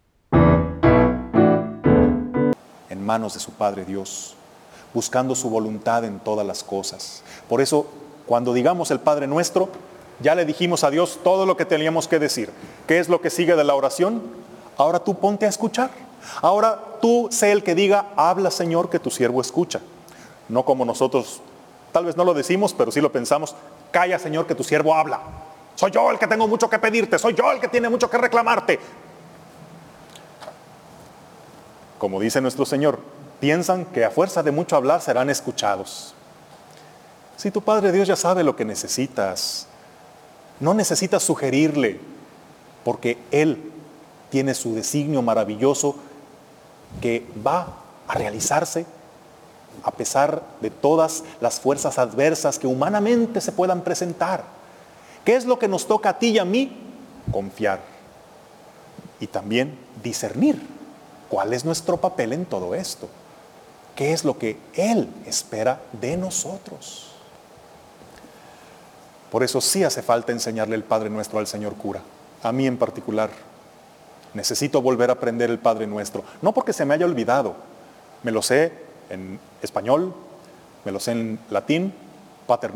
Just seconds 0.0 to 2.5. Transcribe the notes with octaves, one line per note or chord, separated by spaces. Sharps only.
F#1 E2 E3 D4
B1 B2 B3 E4
A2 E3 D4 F#4
E1 D2 D3 B3
D3 B3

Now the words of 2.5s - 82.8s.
en manos de su Padre Dios, buscando su voluntad en todas las cosas. Por eso, cuando digamos el Padre nuestro, ya le dijimos a Dios todo lo que teníamos que decir. ¿Qué es lo que sigue de la oración? Ahora tú ponte a escuchar. Ahora tú sé el que diga, habla Señor, que tu siervo escucha. No como nosotros Tal vez no lo decimos, pero sí lo pensamos. Calla, Señor, que tu siervo habla. Soy yo el que tengo mucho que pedirte. Soy yo el que tiene mucho que reclamarte. Como dice nuestro Señor, piensan que a fuerza de mucho hablar serán escuchados. Si tu Padre Dios ya sabe lo que necesitas, no necesitas sugerirle, porque Él tiene su designio maravilloso que va a realizarse a pesar de todas las fuerzas adversas que humanamente se puedan presentar. ¿Qué es lo que nos toca a ti y a mí? Confiar. Y también discernir cuál es nuestro papel en todo esto. ¿Qué es lo que Él espera de nosotros? Por eso sí hace falta enseñarle el Padre Nuestro al Señor cura. A mí en particular. Necesito volver a aprender el Padre Nuestro. No porque se me haya olvidado. Me lo sé en español, me lo sé en latín, Pater